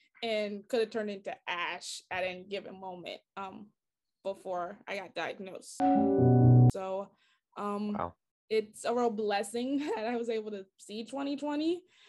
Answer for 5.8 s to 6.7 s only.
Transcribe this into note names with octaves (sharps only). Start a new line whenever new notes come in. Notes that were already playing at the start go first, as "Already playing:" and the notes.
Already playing: C#4 F#5
G3
B2
B1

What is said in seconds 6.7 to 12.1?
So um, wow. it's a real blessing that I was able to see 2020.